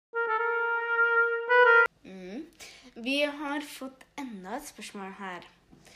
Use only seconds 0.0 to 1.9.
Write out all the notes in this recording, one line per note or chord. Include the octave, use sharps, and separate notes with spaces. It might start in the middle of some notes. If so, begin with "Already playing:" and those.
A#4
A4
A#4
B4
A#4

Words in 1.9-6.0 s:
Mm. Vi har fått enda et spørsmål her.